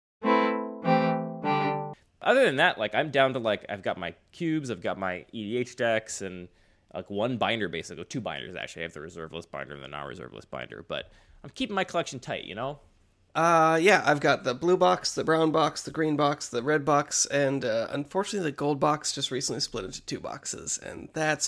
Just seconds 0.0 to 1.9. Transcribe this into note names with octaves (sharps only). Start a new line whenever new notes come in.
A3 C4 E4 B4
E3 A3 C4 G4
D3 G3 D4 G4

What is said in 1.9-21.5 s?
Other than that, like I'm down to like I've got my cubes, I've got my EDH decks, and like one binder basically, two binders actually. I have the reserve list binder and the non-reserve list binder, but I'm keeping my collection tight, you know. Uh, yeah, I've got the blue box, the brown box, the green box, the red box, and uh, unfortunately, the gold box just recently split into two boxes, and that's